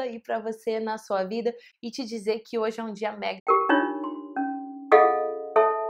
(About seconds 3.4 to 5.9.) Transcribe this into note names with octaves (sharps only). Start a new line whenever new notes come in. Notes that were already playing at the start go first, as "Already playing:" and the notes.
G4 A#4 G5
D4 D#4 F4 C#5
C6
C#4
F4 G#4 A4 D#5 F5 F#5
A4 C#5 E5 A5